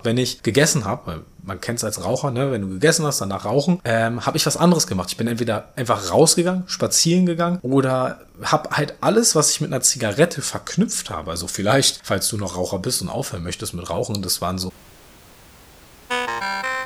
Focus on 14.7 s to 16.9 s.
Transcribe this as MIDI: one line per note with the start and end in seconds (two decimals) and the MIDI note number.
16.11 16.23 59
16.27 16.37 46
16.41 16.61 55
16.63 16.82 60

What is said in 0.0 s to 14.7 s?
Wenn ich gegessen habe, man kennt es als Raucher, ne? wenn du gegessen hast, danach rauchen, ähm, habe ich was anderes gemacht. Ich bin entweder einfach rausgegangen, spazieren gegangen oder habe halt alles, was ich mit einer Zigarette verknüpft habe. Also vielleicht, falls du noch Raucher bist und aufhören möchtest mit Rauchen, das waren so